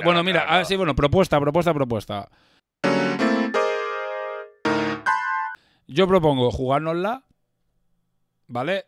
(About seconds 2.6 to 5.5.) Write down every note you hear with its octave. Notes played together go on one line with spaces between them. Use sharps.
D3 F#3 G3 A#3 C#4
A3 A#3 C4 E4 A6
G#4 A#4 C5 D#5 D6
D2 A2 D#4 A#4
A5 B5 C6 F#6 G6